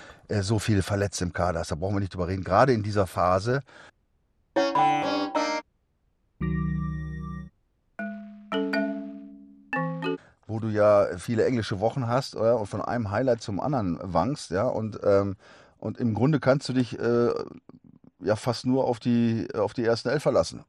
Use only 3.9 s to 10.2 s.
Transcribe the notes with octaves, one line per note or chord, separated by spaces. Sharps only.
C#4 E4 C#5 F#5
D3 G5 B5
G2 C#4
A#3 D4 D#4 A#5 E6
C#2 D#3 F#3 D6 A#6
G#3
G3 C#4 A4
G#3 C#4 E5
E3 C4
C#4 F#4 A4